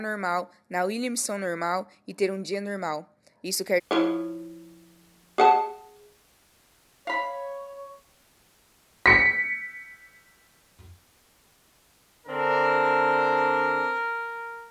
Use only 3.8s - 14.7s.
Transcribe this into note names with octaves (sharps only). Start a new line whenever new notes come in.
F3 E4 C#5
G#4 F#5 A5
C#5 F5 B5
B6 C#7
D3 C4 D4 A#4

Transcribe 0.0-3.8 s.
normal, na Williamson normal e ter um dia normal. Isso quer